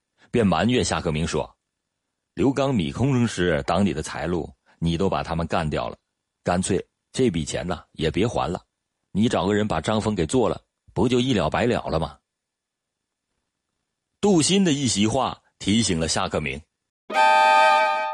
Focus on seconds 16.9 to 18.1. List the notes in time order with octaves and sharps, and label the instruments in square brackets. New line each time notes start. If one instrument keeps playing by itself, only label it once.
[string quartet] D#5 G5 A5